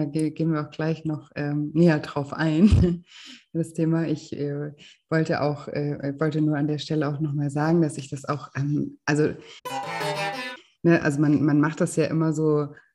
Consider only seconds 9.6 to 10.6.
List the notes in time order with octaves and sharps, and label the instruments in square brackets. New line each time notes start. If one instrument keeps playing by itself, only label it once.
[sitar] C3 B4
A2 E3
D3 E3 G#4
D#3 G3 A#3
B3 C4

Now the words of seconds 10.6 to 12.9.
ne, also man, man macht das ja immer so